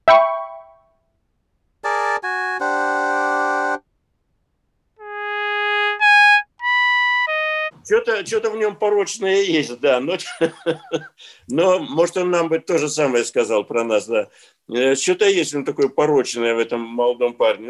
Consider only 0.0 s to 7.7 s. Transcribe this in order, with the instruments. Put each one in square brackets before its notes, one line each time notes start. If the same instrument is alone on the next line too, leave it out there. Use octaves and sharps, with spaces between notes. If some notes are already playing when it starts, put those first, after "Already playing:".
[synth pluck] E5 G5 B5 C#6
[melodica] G#4 A#4 D5 A5
F#4 G#5
D4 G4 C5 F#5
[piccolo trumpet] G#4
G#5
B5
D#5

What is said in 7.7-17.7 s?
Что-то что в нем порочное есть, да. Но, но, может, он нам бы то же самое сказал про нас, да. Э, что-то есть он такое порочное в этом молодом парне.